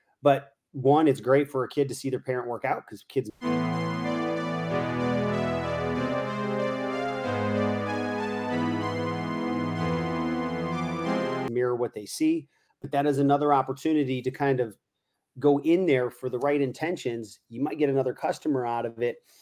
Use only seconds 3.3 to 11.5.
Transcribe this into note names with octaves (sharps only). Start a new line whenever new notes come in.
A2 E3 B3 C6
C6
D5
D5
E2 B2 G#3 B3
D5
E5
D5
C3 G#3 C4 D5
C5
D5
F5
G#2 G#3 B3 C5
D5
G#5
A5
G#2 E3 B3 B5
C6
F2 E3 B3 C6
D6
C3 F3 G#3 C4 C6